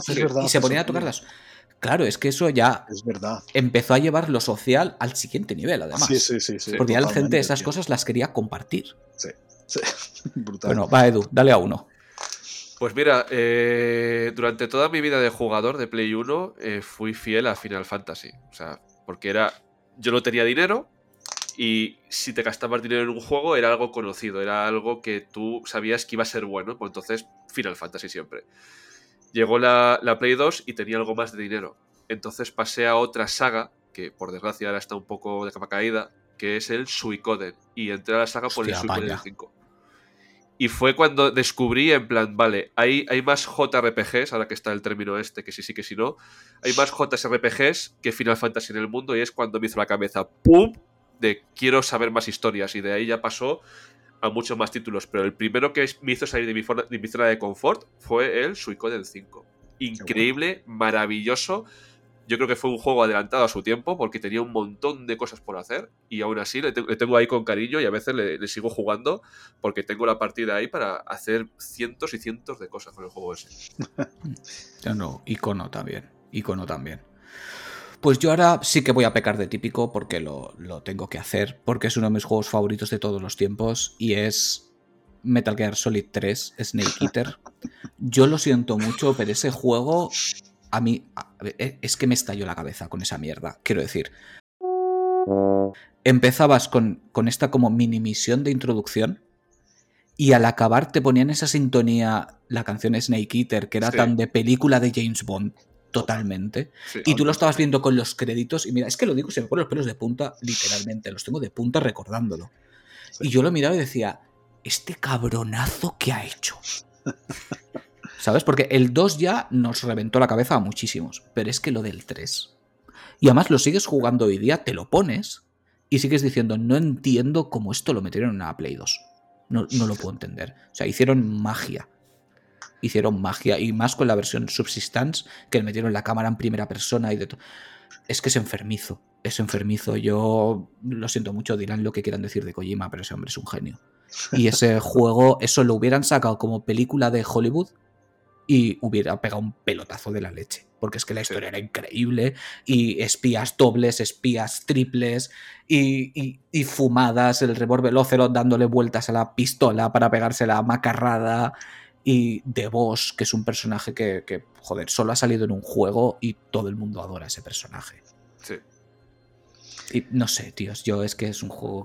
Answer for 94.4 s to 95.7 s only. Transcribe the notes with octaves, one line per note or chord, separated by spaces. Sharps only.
F#4
G2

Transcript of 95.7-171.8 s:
empezabas con, con esta como mini misión de introducción y al acabar te ponían esa sintonía, la canción Snake Eater, que era Sí. tan de película de James Bond, totalmente. Sí. Y tú lo estabas viendo con los créditos, y mira, es que lo digo, se me ponen los pelos de punta, literalmente, los tengo de punta recordándolo. Sí. Y yo lo miraba y decía, este cabronazo que ha hecho. ¿Sabes? Porque el 2 ya nos reventó la cabeza a muchísimos, pero es que lo del 3. Y además lo sigues jugando hoy día, te lo pones y sigues diciendo, no entiendo cómo esto lo metieron en una Play 2. No, no lo puedo entender. O sea, hicieron magia. Hicieron magia. Y más con la versión Subsistence, que le metieron la cámara en primera persona y de todo. Es que es enfermizo. Es enfermizo. Yo lo siento mucho, dirán lo que quieran decir de Kojima, pero ese hombre es un genio. Y ese juego, eso lo hubieran sacado como película de Hollywood y hubiera pegado un pelotazo de la leche. Porque es que la historia era increíble. Y espías dobles, espías triples. Y, y- y fumadas, el revólver Ocelot dándole vueltas a la pistola para pegarse la macarrada. Y The Boss, que es un personaje que, que, joder, solo ha salido en un juego y todo el mundo adora a ese personaje. Sí. Y no sé, tíos, yo es que es un juego